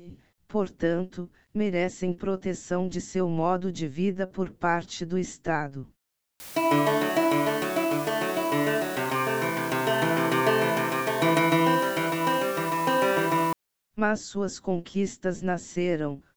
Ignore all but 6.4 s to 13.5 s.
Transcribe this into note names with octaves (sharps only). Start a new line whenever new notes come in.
E4
D3
A3
F#3
E4
D3
A3
F#3
E4
D3
A3
F#3
E4
D3
A3
F#3
C3
C3
A3
E3
C3
C3
A3
E3
C3
C3
A3
E3
C3
C3
A3
E3
E3
E3
C4
G3
E3
E3
C4
G3
E3
E3
C4
G3
E3
E3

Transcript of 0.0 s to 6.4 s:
e, portanto, merecem proteção de seu modo de vida por parte do Estado.